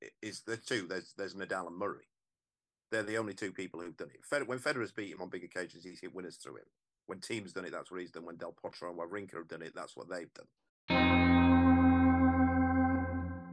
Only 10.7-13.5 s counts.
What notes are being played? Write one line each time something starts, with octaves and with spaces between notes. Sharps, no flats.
F2 C4 D#4